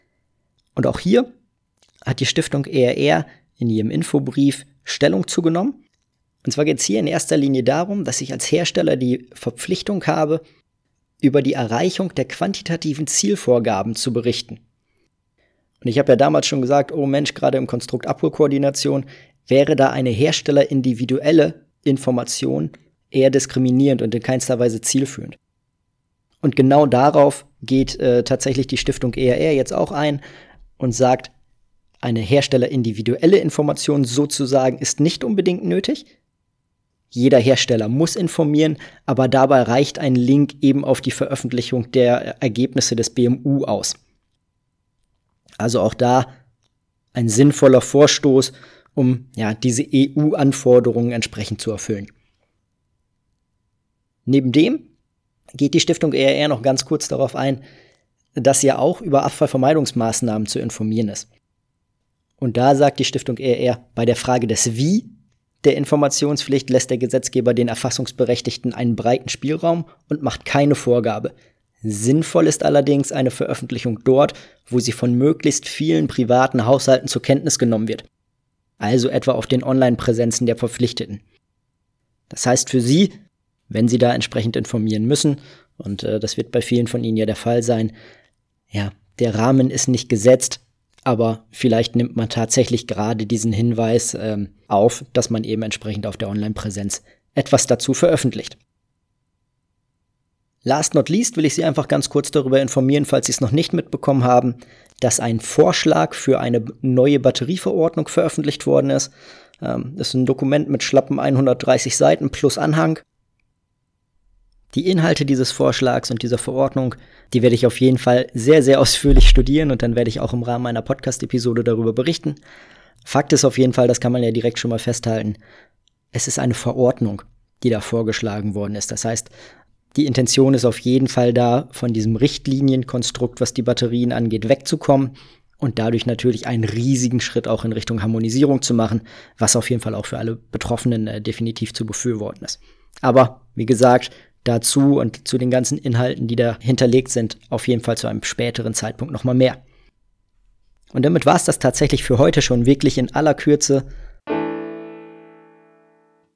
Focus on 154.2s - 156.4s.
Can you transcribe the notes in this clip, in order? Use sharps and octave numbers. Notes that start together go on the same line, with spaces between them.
E3 A3 D4